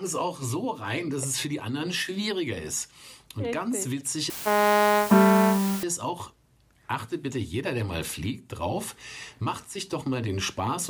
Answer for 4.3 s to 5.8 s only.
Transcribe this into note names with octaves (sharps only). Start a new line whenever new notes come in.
G#3
G3 A3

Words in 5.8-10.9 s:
ist auch, achtet bitte jeder, der mal fliegt, drauf, macht sich doch mal den Spaß